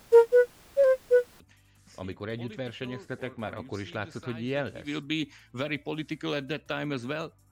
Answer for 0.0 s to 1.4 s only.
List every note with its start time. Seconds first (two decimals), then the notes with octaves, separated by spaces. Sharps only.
0.12 A#4
0.32 B4
0.77 C#5
0.84 C5
1.11 B4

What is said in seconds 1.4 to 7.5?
Amikor együtt versenyeztetek, már akkor is látszott, hogy ilyen lesz? Will be very political at that time as well?